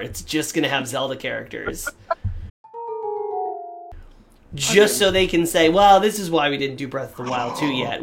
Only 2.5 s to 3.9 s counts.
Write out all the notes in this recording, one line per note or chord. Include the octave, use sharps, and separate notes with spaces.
A5
A#4 A#5
A4 A5
G#4 G#5
G4 G5
F#4 F#5
F4 F5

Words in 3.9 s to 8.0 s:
Just so they can say, well, this is why we didn't do Breath of the Wild 2 yet.